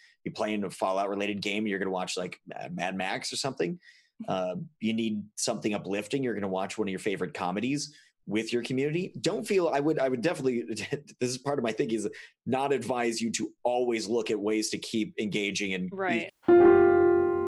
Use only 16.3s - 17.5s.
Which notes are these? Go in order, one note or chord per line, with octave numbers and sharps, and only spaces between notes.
F4
G4
F4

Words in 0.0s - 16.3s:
you playing a Fallout related game, you're going to watch like Mad Max or something. Uh, you need something uplifting. You're going to watch one of your favorite comedies with your community. Don't feel I would I would definitely this is part of my thinking is not advise you to always look at ways to keep engaging and Right.